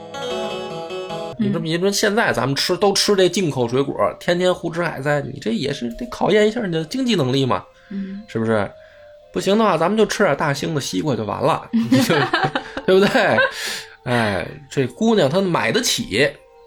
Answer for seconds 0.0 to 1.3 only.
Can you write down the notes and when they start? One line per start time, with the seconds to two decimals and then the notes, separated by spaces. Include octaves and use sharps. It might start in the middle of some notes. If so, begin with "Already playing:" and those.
Already playing: G#2 E3
0.14 C#4
0.22 B3
0.30 F#3 A3
0.43 G#3
0.50 F#3
0.70 E3
0.90 F#3
1.10 E3 G#3